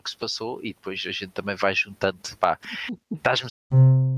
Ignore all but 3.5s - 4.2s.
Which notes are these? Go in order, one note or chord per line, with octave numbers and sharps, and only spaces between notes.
C3